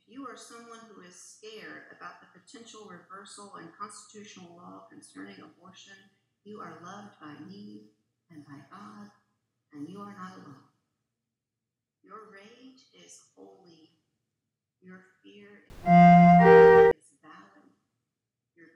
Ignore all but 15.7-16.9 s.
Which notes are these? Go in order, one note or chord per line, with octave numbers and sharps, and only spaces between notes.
F3 F5
G4 A#4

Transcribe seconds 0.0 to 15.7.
you are someone who is scared about the potential reversal in constitutional law concerning abortion, you are loved by me and by God, and you are not alone. Your rage is holy. Your fear